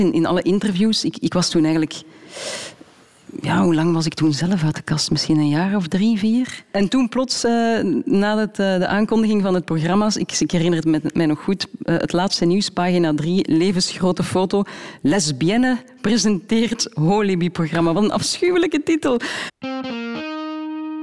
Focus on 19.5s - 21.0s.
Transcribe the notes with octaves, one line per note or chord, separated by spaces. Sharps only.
C4
C4
A#3
D#4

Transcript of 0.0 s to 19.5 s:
In, in alle interviews. Ik, ik was toen eigenlijk ja, hoe lang was ik toen zelf uit de kast? Misschien een jaar of drie, vier. En toen plots, uh, na het, uh, de aankondiging van het programma, ik, ik herinner het mij nog goed, uh, het laatste nieuws, pagina drie, levensgrote foto, Lesbienne presenteert Holibi-programma. Wat een afschuwelijke titel.